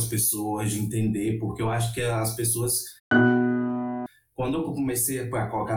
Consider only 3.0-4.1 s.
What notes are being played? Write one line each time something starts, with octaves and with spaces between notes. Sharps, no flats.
B2 F#6